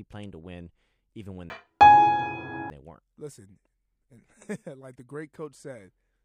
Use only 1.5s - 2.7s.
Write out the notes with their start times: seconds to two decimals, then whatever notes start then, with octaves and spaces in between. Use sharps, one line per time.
1.81 G#5